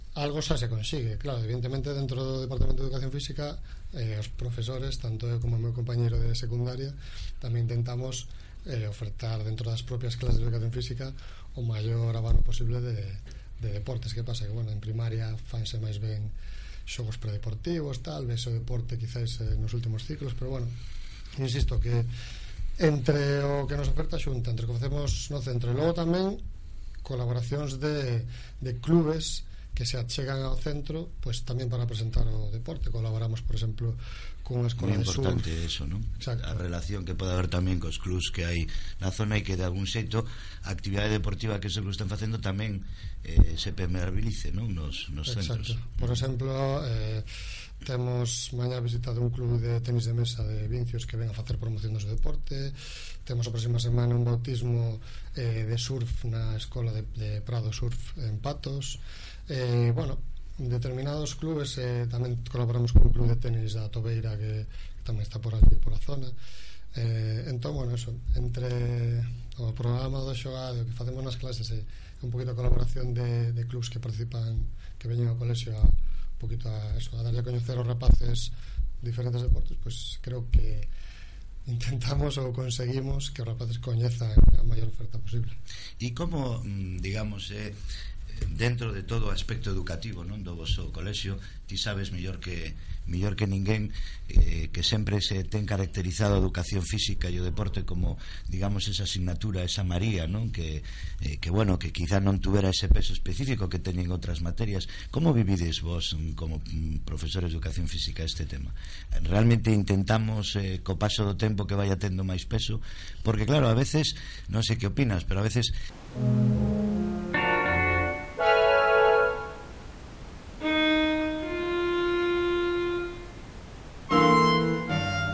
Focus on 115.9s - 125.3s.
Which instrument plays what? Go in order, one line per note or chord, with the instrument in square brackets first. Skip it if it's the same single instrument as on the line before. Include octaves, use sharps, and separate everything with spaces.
[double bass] B2 G#3
D2 G#3
F3
[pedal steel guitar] D4 F#4 A#4
[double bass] F2 [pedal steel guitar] D4 F#4
[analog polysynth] A4 B4 C#5 E5 G#5 F6
[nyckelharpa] D#4
F4
[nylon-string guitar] E3 A3 A#3 [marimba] D4 F5 E6 [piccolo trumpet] C6
[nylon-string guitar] G2 [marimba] D#3 [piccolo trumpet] F5